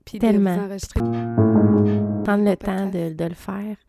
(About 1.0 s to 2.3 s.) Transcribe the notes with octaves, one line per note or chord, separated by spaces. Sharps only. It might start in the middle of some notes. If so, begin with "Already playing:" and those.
Already playing: A#2
A2
G#2
G#2